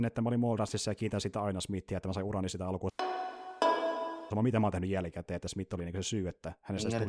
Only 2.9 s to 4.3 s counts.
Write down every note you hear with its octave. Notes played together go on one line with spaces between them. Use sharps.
F#4
E4